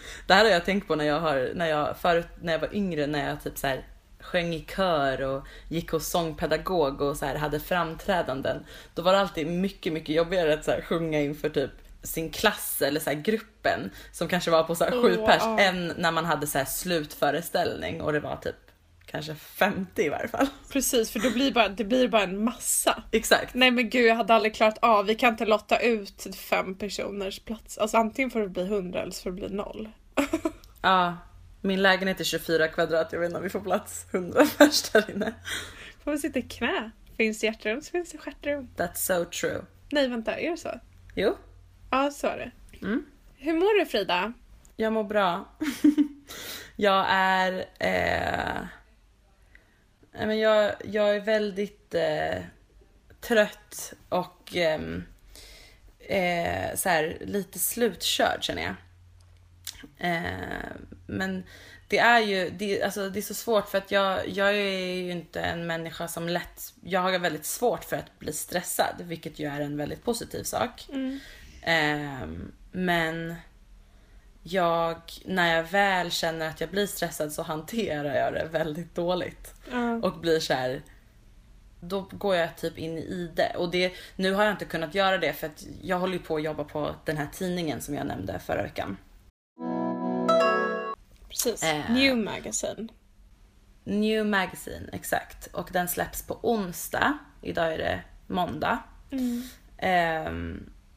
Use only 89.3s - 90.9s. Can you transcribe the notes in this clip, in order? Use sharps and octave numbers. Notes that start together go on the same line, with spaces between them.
B2 F#3 B3 E4
B2 F#3 B3 E4
E5
F#3 A3 F#4 B4 C#5 E5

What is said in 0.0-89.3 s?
Det här har jag tänkt på när jag har, när jag förut, när jag var yngre, när jag typ så här sjöng i kör och gick hos sångpedagog och så här hade framträdanden. Då var det alltid mycket, mycket jobbigare att så här sjunga inför typ sin klass eller så här gruppen som kanske var på så här sju Åh, pers ja. än när man hade så här slutföreställning och det var typ kanske 50 i varje fall. Precis, för då blir bara, det blir bara en massa. Exakt. Nej men gud, jag hade aldrig klarat av. Vi kan inte lotta ut fem personers plats. Alltså antingen får det bli hundra eller så får det bli noll. Ja, min lägenhet är 24 kvadrat. Jag vet inte om vi får plats 100 pers där inne. Får vi sitta i knä? Finns det hjärtrum så finns det stjärtrum. That's so true. Nej vänta, är det så? Jo, Ja, så är det. Mm. Hur mår du Frida? jag mår bra. jag är... Eh, men jag, jag är väldigt eh, trött och ehm, eh, så här, lite slutkörd känner jag. Eh, men det är ju det, alltså, det är så svårt för att jag, jag är ju inte en människa som lätt... Jag har väldigt svårt för att bli stressad, vilket ju är en väldigt positiv sak. Ehm, men jag, när jag väl känner att jag blir stressad så hanterar jag det väldigt dåligt. Ja. Och blir så här. Då går jag typ in i det. Och det, nu har jag inte kunnat göra det för att jag håller på att jobba på den här tidningen som jag nämnde förra veckan.